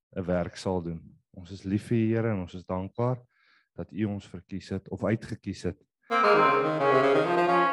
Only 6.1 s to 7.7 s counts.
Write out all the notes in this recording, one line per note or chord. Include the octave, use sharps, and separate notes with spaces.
A#3 C4
G#3 A#3
D#3 C4
C#3
D#3
C#3 C#4
C3
C#3
D#3
F3
F3
F3 C#4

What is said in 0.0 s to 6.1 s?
'n werk sal doen. Ons is lief vir U, Here, en ons is dankbaar dat U ons verkies het of uitget kies het